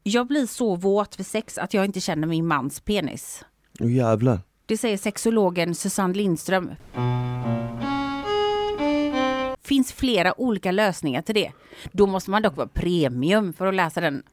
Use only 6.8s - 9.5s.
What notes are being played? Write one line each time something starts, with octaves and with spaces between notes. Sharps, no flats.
B2
A#2
C#4
G#4
D4
C4